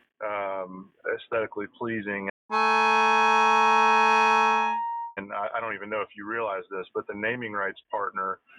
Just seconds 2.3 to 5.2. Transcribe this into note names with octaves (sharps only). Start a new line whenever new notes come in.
A3 G#5 A#5